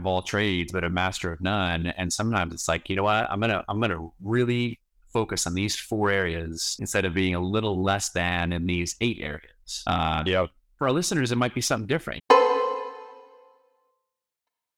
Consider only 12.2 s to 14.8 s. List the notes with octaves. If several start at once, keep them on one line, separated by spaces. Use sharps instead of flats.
A4 B4 C5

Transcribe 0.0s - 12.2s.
of all trades, but a master of none. And sometimes it's like, you know what? I'm going to, I'm to really focus on these four areas instead of being a little less than in these eight areas. Uh, yeah. For our listeners, it might be something different.